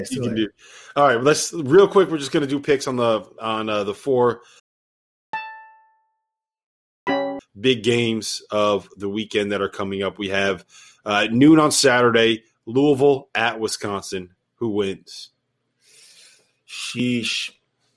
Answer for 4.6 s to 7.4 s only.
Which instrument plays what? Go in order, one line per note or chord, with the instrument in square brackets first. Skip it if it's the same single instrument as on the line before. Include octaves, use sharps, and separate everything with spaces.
[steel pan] A5
C#4 G4 B5